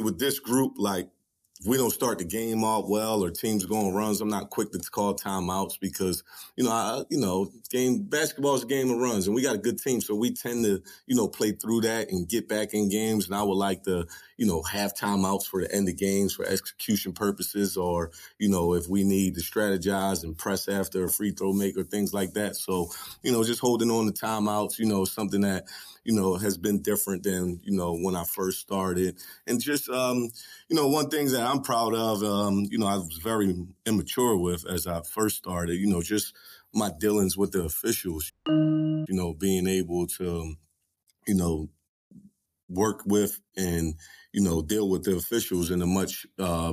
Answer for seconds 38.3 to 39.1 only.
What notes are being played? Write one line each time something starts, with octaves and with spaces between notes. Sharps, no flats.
D#3 D#4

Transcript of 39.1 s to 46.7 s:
you know, being able to, you know, work with and, you know, deal with the officials in a much uh,